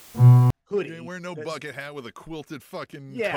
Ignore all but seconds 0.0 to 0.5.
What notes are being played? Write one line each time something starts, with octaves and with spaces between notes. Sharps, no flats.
B2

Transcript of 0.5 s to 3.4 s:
hoodie. You ain't wearing no that's- bucket hat with a quilted fucking Yeah.